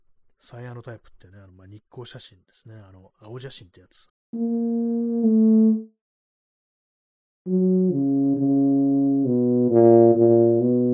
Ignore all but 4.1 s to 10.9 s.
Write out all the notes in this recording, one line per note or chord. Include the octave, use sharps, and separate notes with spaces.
A#3
A3
F#3
C#3
C#3
B2
A#2
A#2
B2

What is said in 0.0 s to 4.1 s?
サイヤのタイプってね、あのまあ、日光写真ですね。あの、青写真ってやつ。